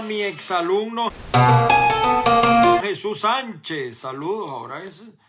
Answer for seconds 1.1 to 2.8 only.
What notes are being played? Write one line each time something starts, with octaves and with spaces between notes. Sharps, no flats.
B2
A#3
G#5
A4
B3
A#3
A#3
F4